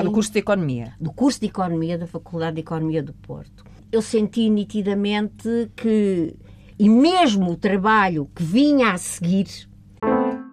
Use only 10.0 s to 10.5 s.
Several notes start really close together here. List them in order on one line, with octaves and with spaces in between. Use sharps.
A3 C4 B3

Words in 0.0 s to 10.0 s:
A... do curso de Economia? Do curso de Economia da Faculdade de Economia do Porto. Eu senti nitidamente que, e mesmo o trabalho que vinha a seguir,